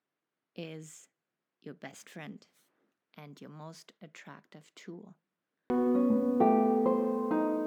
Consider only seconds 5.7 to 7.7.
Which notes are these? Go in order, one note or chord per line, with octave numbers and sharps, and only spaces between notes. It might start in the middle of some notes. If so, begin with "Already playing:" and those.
Already playing: B3 F#4
C#4
B3
A3 G4
C5
D#4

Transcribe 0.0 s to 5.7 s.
is your best friend and your most attractive tool.